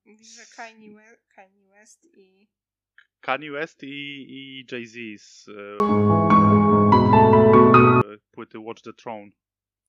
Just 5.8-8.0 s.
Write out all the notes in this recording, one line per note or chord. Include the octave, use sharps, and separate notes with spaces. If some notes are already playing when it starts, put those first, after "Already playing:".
Already playing: G#3 C#6
G#2
E3
G#2 C#6
G#3
G#2
B2 B5
A3 A5
A3 B5
B2 C#6
B2 D#6